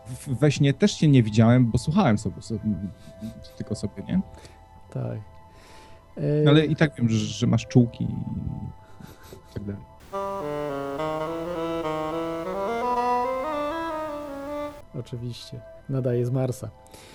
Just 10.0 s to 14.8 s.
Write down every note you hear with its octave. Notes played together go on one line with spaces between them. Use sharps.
G3
D3
C#3
D#3
D#3
E3
F3
E3
D#3
E3
F#3
G3
A#3
B3
B3
C4
D#4
D4
E4
D#4
D4
C#4
D4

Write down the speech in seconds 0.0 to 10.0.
we śnie też cię nie widziałem, bo słuchałem sobie, sobie tylko sobie, nie? Tak. No, ale i tak wiem, że, że masz czułki i tak dalej.